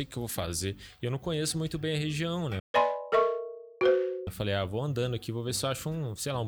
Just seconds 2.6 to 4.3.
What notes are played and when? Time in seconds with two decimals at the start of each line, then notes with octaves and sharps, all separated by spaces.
2.74 B4 D5 D#5 G#5 B5 C6
3.12 A4 A#4 D#5 E5 C#6
3.81 F#4 B4 C5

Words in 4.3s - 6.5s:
Eu falei, ah, vou andando aqui, vou ver se eu acho um, sei lá, um